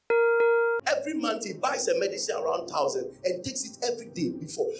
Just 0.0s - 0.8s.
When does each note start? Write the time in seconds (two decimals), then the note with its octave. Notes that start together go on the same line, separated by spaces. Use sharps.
0.10 A#4
0.40 A#4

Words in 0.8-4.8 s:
Every month he buys a medicine around thousand and takes it every day before.